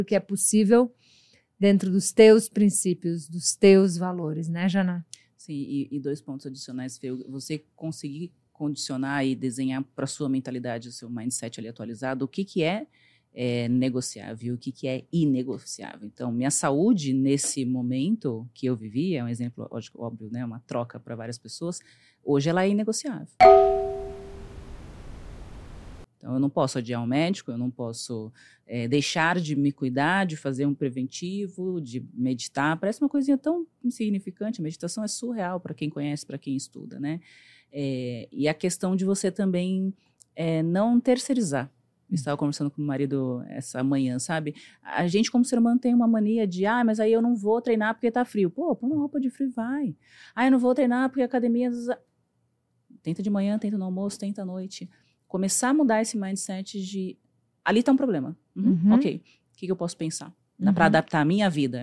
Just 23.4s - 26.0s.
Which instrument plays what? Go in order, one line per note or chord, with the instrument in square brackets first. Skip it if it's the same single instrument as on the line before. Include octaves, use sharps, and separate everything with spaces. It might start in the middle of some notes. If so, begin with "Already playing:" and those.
[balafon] G4 E5 F#5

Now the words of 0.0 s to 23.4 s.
Perfeito. que é possível dentro dos teus princípios, dos teus valores, né, Jana? Sim, e, e dois pontos adicionais, Fê. Você conseguir condicionar e desenhar para sua mentalidade, o seu mindset ali atualizado, o que, que é, é negociável, o que, que é inegociável. Então, minha saúde nesse momento que eu vivi, é um exemplo óbvio, né, uma troca para várias pessoas, hoje ela é inegociável.